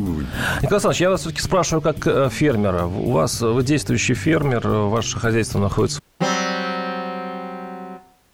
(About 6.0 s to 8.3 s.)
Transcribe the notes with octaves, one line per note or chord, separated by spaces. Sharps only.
F#3 G3 C4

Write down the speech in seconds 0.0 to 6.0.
будет. Николай Александрович, я вас все-таки спрашиваю как э, фермера. У вас, вы действующий фермер, ваше хозяйство находится